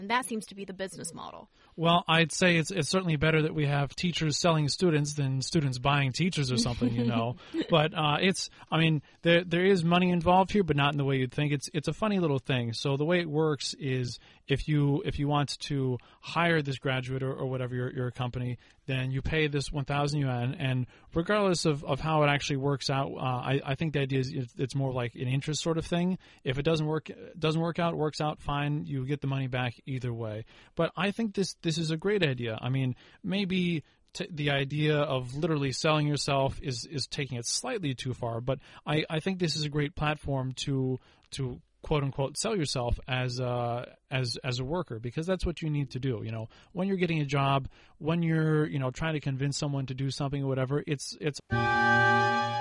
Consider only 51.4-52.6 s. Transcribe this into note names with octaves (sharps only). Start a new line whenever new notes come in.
A#2 G4 D5 G#5